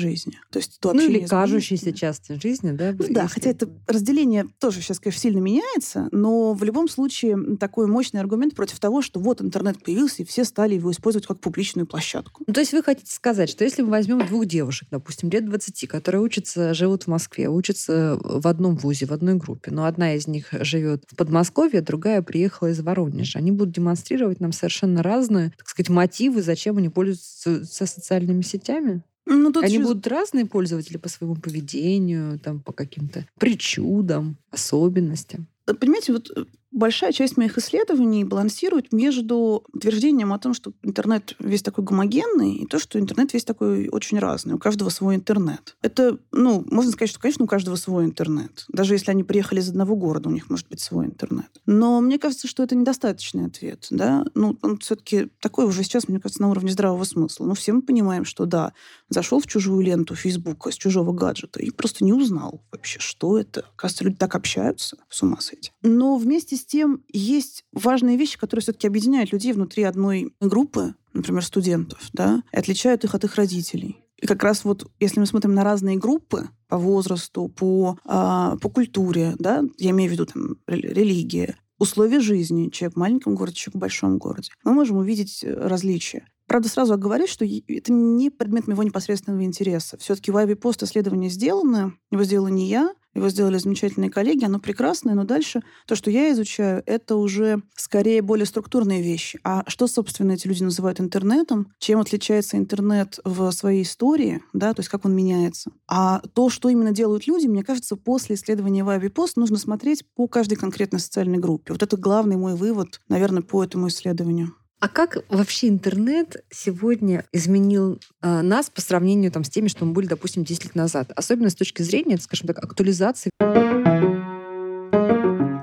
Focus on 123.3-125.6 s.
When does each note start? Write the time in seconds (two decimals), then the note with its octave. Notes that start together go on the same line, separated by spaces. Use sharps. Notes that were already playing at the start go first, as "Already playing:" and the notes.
123.40 G#3
123.55 A#3
123.71 B3
123.85 E3
124.02 F#3
124.93 G#3
125.09 A#3
125.24 F#3
125.40 C#3